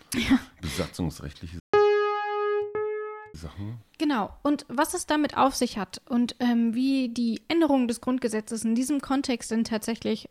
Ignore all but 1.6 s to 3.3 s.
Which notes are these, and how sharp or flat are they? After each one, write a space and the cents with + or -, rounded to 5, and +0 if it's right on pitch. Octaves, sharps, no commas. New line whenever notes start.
G#4 -5
G#4 +40